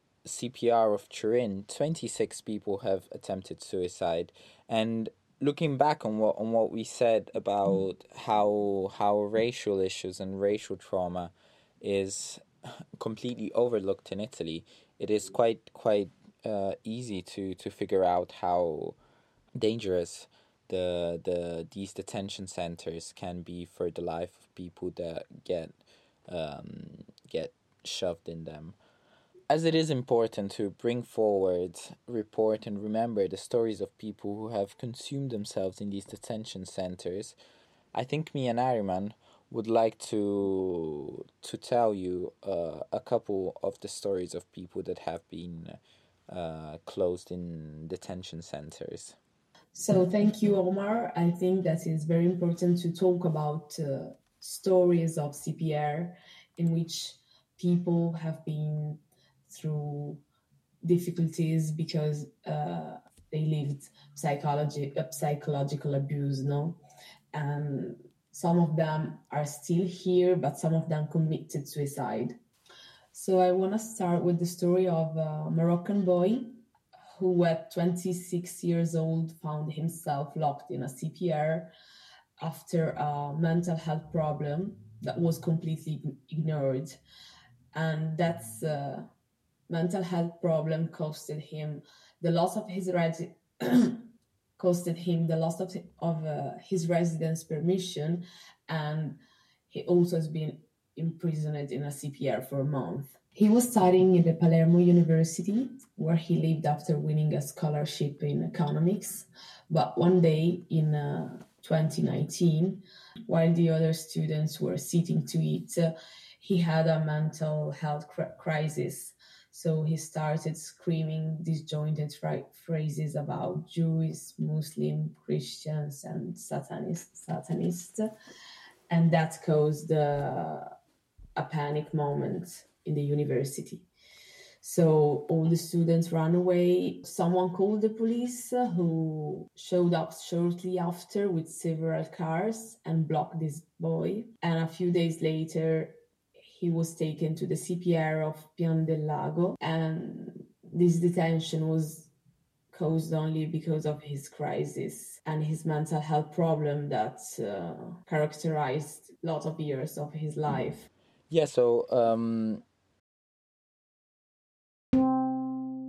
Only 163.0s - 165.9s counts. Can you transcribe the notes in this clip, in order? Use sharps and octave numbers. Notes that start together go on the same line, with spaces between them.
C4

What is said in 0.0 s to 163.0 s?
CPR of Turin, 26 people have attempted suicide. And looking back on what on what we said about how how racial issues and racial trauma is completely overlooked in Italy, it is quite quite uh, easy to to figure out how dangerous the the these detention centers can be for the life of people that get um, get shoved in them. As it is important to bring forward, report, and remember the stories of people who have consumed themselves in these detention centers, I think me and Ariman would like to to tell you uh, a couple of the stories of people that have been uh, closed in detention centers. So thank you, Omar. I think that is very important to talk about uh, stories of CPR in which people have been through difficulties because uh, they lived psychology, uh, psychological abuse, no? And some of them are still here, but some of them committed suicide. So I want to start with the story of a Moroccan boy who at 26 years old found himself locked in a CPR after a mental health problem that was completely ignored. And that's uh, mental health problem costed him the loss of his resi- costed him the loss of, of uh, his residence permission and he also has been imprisoned in a CPR for a month. He was studying in the Palermo University, where he lived after winning a scholarship in economics. But one day in uh, 2019, while the other students were sitting to eat, uh, he had a mental health cr- crisis. So he started screaming disjointed phrases about Jews, Muslim, Christians, and Satanist, Satanists. And that caused uh, a panic moment in the university. So all the students ran away. Someone called the police, uh, who showed up shortly after with several cars and blocked this boy. And a few days later, he was taken to the CPR of Pian del Lago. And this detention was caused only because of his crisis and his mental health problem that uh, characterized a lot of years of his life. Yeah, so um,